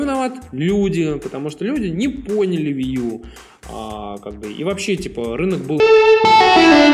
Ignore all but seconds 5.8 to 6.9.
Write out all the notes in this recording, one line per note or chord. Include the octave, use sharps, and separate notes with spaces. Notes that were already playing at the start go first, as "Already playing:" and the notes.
Already playing: A4
A4
F#4
E4
D4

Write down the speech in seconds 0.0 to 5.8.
виноват? Люди, потому что люди не поняли Wii U. А, как бы, и вообще, типа, рынок был